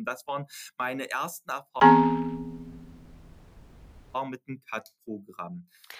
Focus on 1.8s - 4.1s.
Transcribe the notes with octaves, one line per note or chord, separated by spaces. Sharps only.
E3 B3 C4 G#4 G#5 A#5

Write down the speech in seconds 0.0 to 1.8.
Und das waren meine ersten Erfahrungen